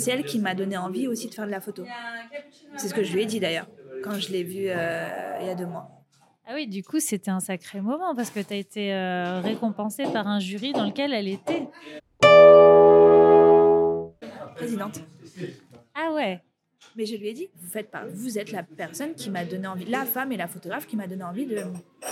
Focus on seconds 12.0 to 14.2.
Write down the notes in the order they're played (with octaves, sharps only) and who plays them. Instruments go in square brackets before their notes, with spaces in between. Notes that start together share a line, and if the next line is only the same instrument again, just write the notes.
[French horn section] E2 E3 G#4 [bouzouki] D5